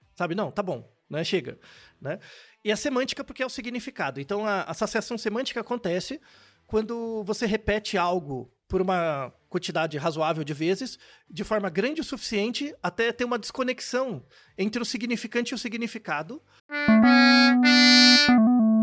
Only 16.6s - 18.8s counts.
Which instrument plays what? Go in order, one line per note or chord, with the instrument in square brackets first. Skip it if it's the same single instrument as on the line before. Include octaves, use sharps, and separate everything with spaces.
[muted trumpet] D4
[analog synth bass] A3
[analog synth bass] B3 [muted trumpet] C#4
[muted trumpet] D4
[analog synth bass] B3
A3
B3
A3